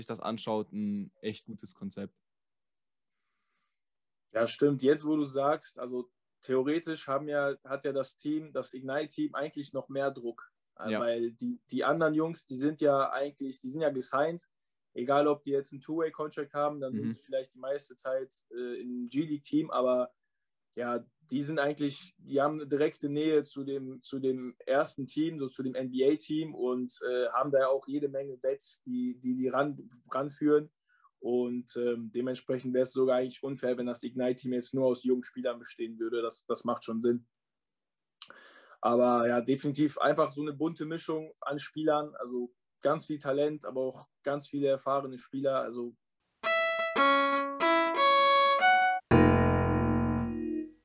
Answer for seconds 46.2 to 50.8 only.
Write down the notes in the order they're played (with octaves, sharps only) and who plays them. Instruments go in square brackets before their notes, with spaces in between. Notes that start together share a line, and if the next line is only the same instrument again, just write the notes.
[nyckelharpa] E5
C#4
E4
C#5
F#5
[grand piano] F1 [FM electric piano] A#3 D#4 F4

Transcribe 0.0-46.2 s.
das anschaut, ein echt gutes Konzept. Ja, stimmt. Jetzt, wo du sagst, also theoretisch haben ja, hat ja das Team, das Ignite-Team eigentlich noch mehr Druck. Äh, ja. Weil die, die anderen Jungs, die sind ja eigentlich, die sind ja gesigned. Egal, ob die jetzt einen Two-Way-Contract haben, dann mhm. sind sie vielleicht die meiste Zeit äh, im G-League-Team, aber ja, die sind eigentlich, die haben eine direkte Nähe zu dem, zu dem ersten Team, so zu dem NBA-Team und äh, haben da auch jede Menge Bets, die die, die ran, ranführen. Und ähm, dementsprechend wäre es sogar eigentlich unfair, wenn das Ignite-Team jetzt nur aus jungen Spielern bestehen würde. Das, das macht schon Sinn. Aber ja, definitiv einfach so eine bunte Mischung an Spielern. Also ganz viel Talent, aber auch ganz viele erfahrene Spieler. Also